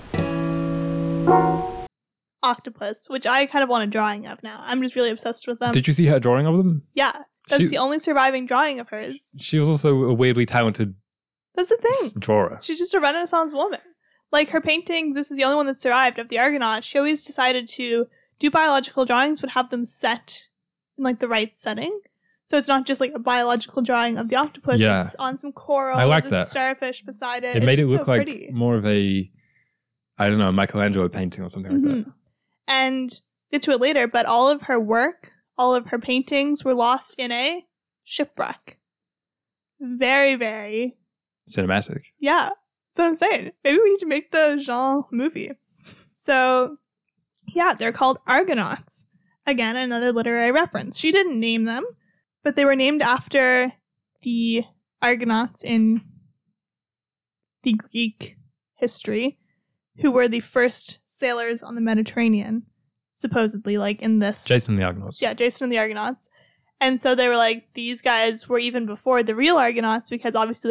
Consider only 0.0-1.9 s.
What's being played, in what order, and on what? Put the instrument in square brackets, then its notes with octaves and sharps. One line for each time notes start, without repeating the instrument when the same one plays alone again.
[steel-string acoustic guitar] E3 C#4
[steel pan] F4 F#4 A#4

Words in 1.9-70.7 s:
octopus, which I kind of want a drawing of now. I'm just really obsessed with them. Did you see her drawing of them? yeah, that's She, the only surviving drawing of hers. she was also a weirdly talented That's the thing. drawer. She's just a Renaissance woman. Like her painting, this is the only one that survived of the Argonauts. She always decided to do biological drawings, but have them set in like the right setting. So it's not just like a biological drawing of the octopus. Yeah. It's on some coral. I like that. starfish beside it. It made it look so like pretty. more of a, I don't know, Michelangelo painting or something like that. Mhm. And get to it later, but all of her work, all of her paintings were lost in a shipwreck. Very, very Cinematic. Yeah, that's what I'm saying. Maybe we need to make the Jean movie. So, yeah, they're called Argonauts. Again, another literary reference. She didn't name them, but they were named after the Argonauts in the Greek history, who were the first sailors on the Mediterranean, supposedly, like in this. Jason the Argonauts. Yeah, Jason and the Argonauts. And so they were like, these guys were even before the real Argonauts because obviously